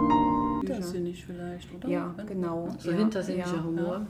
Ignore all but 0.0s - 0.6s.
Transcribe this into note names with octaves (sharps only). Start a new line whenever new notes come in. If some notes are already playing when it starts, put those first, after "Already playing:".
Already playing: G2 D#3 A#3 D#4 C6
A#5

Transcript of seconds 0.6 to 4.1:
Hintersinnig vielleicht, oder? Ja, genau. So ja, hintersinniger ja, Humor.